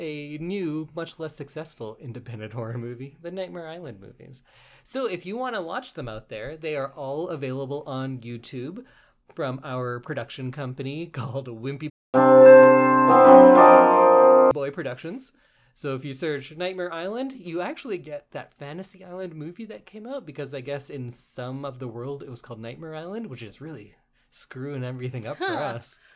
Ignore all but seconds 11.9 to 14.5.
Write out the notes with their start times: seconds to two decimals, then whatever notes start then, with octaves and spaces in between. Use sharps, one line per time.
12.14 C3 C4 D4
12.41 A4 C5
12.63 C5
13.08 E3 B3 C4
13.25 F#3 C4 D4 B4
13.55 F3 A#4 D5 D#5